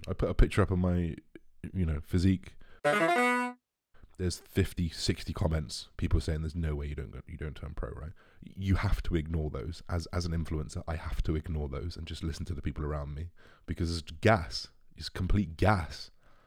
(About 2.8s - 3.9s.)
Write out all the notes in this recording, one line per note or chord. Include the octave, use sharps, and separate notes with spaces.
D3
G#3
E3
F4
B3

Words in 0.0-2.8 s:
I put a picture up of my, you know, physique.